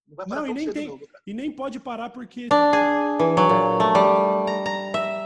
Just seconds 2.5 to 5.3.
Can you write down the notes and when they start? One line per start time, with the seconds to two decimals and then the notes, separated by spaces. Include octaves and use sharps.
2.51 D4
2.73 G#4
3.19 E3
3.37 F#3
3.49 A#2
3.80 A3
3.95 G3
4.47 A#5
4.66 A#5
4.94 E5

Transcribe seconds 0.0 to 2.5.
Não vai parar não, tão e nem cedo, tem, não, E nem pode parar, porque